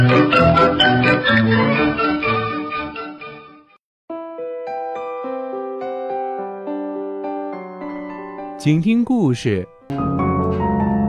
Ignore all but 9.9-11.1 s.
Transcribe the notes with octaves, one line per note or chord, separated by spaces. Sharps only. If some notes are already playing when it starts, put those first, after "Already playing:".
Already playing: C#3
F1 D#6
F#3 C#6
A3
C#2 A#5
C#2 A5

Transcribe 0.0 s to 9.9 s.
请听故事：